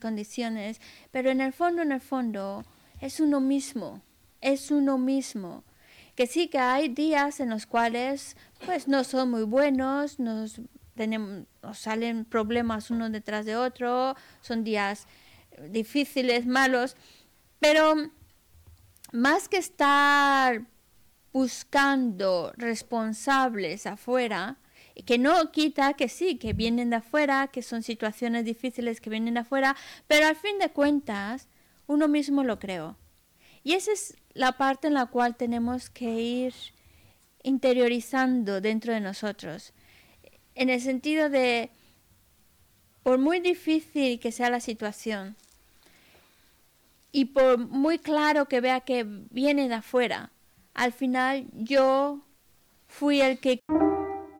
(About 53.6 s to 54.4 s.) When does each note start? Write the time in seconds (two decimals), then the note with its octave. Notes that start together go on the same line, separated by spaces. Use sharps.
53.69 D#4
53.75 E4
53.80 G4